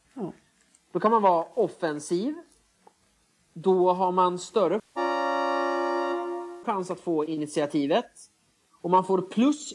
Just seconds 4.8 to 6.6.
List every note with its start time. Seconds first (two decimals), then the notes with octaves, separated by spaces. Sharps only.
4.96 C#4 F4 D5 A#5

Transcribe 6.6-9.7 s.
chans att få initiativet. Och man får plus